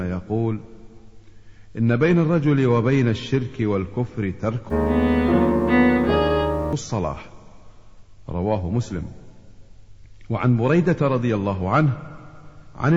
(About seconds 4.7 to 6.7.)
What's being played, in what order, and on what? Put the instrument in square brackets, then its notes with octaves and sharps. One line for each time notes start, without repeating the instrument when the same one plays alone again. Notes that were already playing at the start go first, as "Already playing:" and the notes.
Already playing: [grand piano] D#2 D3 G#3 D#4
[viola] B3
[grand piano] D#2 D3 F#3 A#3 F4
[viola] B3
[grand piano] D#2 D#3 A#3 D4 [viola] G#4